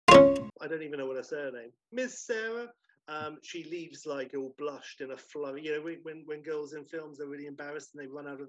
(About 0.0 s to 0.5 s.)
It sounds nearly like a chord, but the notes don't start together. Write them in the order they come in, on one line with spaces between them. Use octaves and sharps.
F4 C#5 C#4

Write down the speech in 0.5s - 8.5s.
I don't even know what her surname. Miss Sarah, um, she leaves like all blushed in a flurry. You know, when, when girls in films are really embarrassed and they run out of